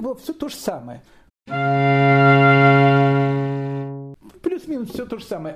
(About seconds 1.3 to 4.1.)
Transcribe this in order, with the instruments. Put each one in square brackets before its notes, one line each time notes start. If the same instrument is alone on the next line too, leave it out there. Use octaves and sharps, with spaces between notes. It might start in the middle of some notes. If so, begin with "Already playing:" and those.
[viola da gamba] C#3 [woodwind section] F5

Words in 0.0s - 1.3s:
было все то же самое.